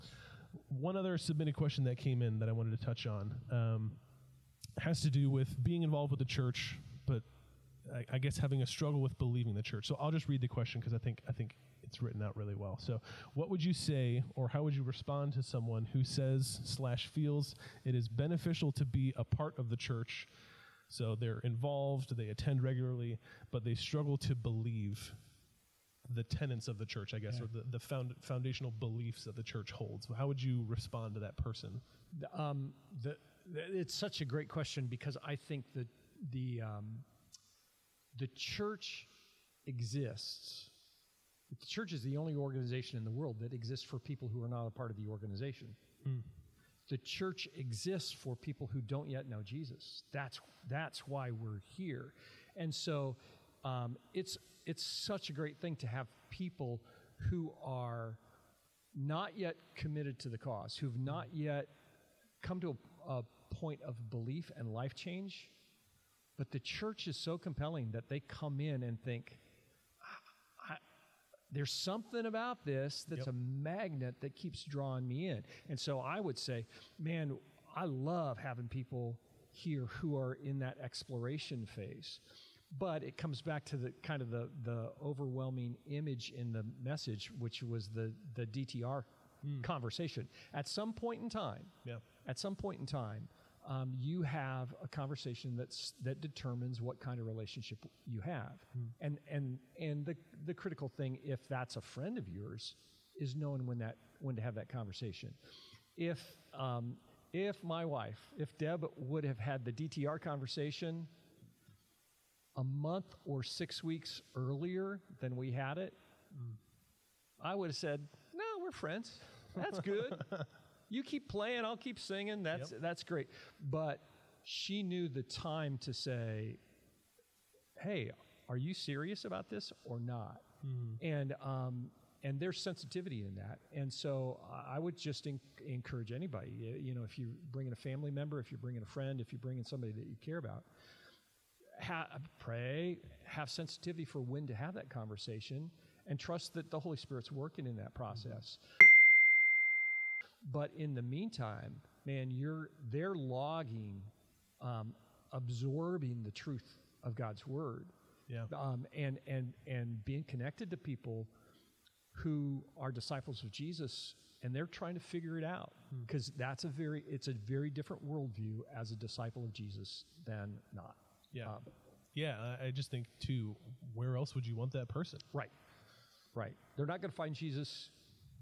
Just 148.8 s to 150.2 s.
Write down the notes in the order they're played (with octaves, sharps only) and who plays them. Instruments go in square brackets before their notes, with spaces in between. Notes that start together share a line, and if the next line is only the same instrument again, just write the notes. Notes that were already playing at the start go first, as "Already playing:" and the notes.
[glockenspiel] C7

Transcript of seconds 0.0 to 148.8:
one other submitted question that came in that I wanted to touch on um, has to do with being involved with the church, but I, I guess having a struggle with believing the church. So I'll just read the question because I think I think it's written out really well. So, what would you say, or how would you respond to someone who says slash feels it is beneficial to be a part of the church? So they're involved, they attend regularly, but they struggle to believe the tenets of the church, I guess, Yeah. or the, the found, foundational beliefs that the church holds. How would you respond to that person? Um, the, the- it's such a great question because I think that the um, the church exists. The church is the only organization in the world that exists for people who are not a part of the organization. The church exists for people who don't yet know Jesus. That's that's why we're here, and so um, it's it's such a great thing to have people who are not yet committed to the cause, who've not yet come to a, a point of belief and life change, but the church is so compelling that they come in and think, there's something about this that's Yep. a magnet that keeps drawing me in. And so I would say, man, I love having people here who are in that exploration phase. But it comes back to the kind of the, the overwhelming image in the message, which was the, the DTR hmm. conversation. At some point in time, Yeah. at some point in time, um, you have a conversation that's that determines what kind of relationship you have, and and and the the critical thing, if that's a friend of yours, is knowing when that when to have that conversation. If um, if my wife, if Deb would have had the DTR conversation a month or six weeks earlier than we had it, I would have said, "No, we're friends. That's good. you keep playing, I'll keep singing. That's Yep. that's great." But she knew the time to say, "Hey, are you serious about this or not?" And um, and there's sensitivity in that. And so I would just en- encourage anybody, you you know, if you're bringing a family member, if you're bringing a friend, if you're bringing somebody that you care about, ha- pray, have sensitivity for when to have that conversation, and trust that the Holy Spirit's working in that process.